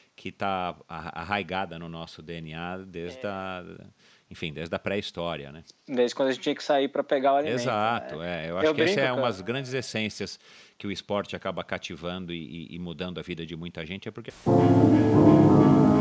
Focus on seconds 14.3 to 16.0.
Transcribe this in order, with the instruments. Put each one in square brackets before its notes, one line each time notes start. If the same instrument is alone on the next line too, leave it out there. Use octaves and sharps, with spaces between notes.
[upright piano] F#1 F2 F3 A3 C#4 [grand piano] A2
[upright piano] B1 B2 A3 D4
[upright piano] D2 D3 F3 G#3 [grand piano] G#2
[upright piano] F#1 F2 D3
G#3